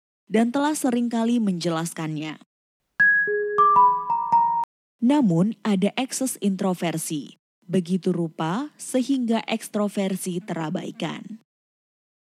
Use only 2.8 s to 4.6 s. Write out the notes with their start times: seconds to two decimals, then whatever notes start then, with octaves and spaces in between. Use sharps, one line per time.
3.00 G#6
3.27 G#4
3.58 D6
3.76 B5
4.10 A#5
4.32 A#5